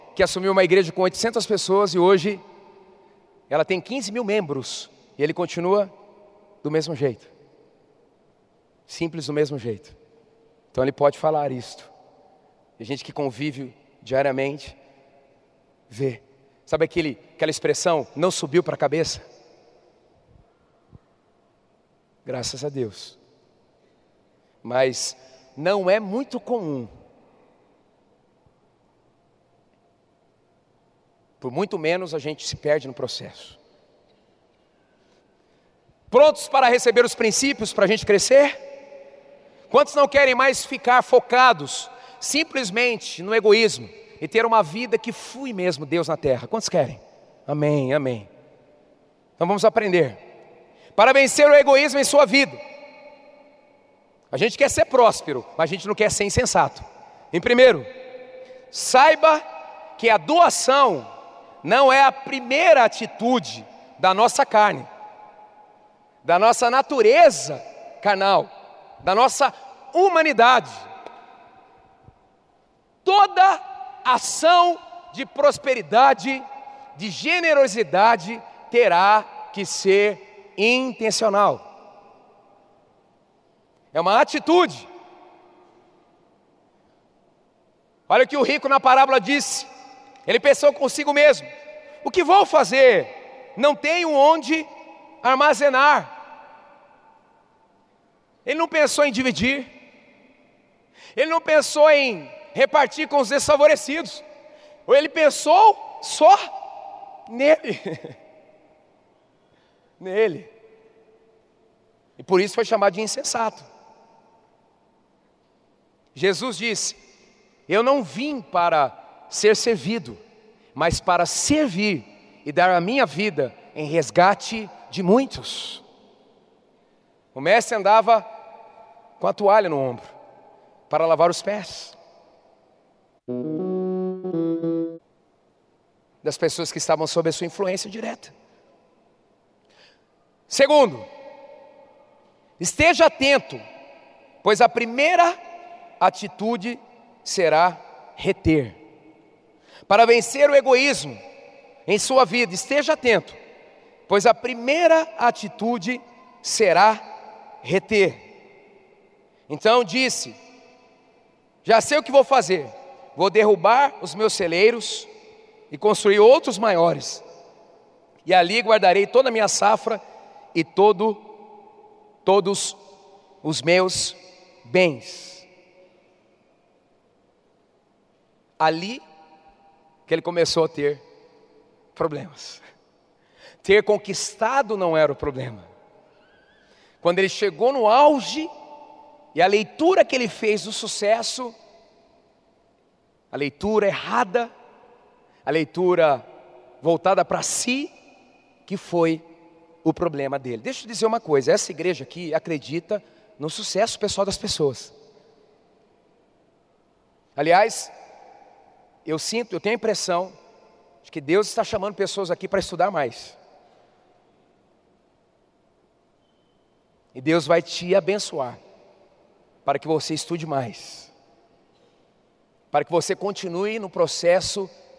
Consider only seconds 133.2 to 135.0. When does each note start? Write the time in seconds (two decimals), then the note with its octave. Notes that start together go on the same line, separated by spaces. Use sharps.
133.28 B2
133.43 D#3
133.59 F#3
134.24 F#3
134.33 E3
134.62 E3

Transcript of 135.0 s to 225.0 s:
das pessoas que estavam sob a sua influência direta. Segundo, esteja atento, pois a primeira atitude será reter. Para vencer o egoísmo em sua vida, esteja atento, pois a primeira atitude será reter. Então disse: Já sei o que vou fazer, vou derrubar os meus celeiros e construir outros maiores, e ali guardarei toda a minha safra e todo, todos os meus bens. Ali que ele começou a ter problemas. Ter conquistado não era o problema. Quando ele chegou no auge, e a leitura que ele fez do sucesso, a leitura errada, a leitura voltada para si, que foi o problema dele. Deixa eu dizer uma coisa: essa igreja aqui acredita no sucesso pessoal das pessoas. Aliás, eu sinto, eu tenho a impressão de que Deus está chamando pessoas aqui para estudar mais. E Deus vai te abençoar para que você estude mais. Para que você continue no processo